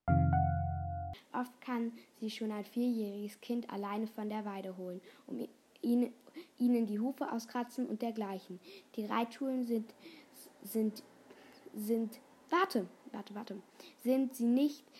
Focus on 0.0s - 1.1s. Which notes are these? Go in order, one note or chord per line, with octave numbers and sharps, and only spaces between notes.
F2 C3 D#3 F5
F#5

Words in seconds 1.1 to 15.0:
Oft kann sie schon ein vierjähriges Kind alleine von der Weide holen, um ihn ihnen die Hufe auskratzen und dergleichen. Die Reitschulen sind, sind, sind, warte, warte, warte, sind sie nicht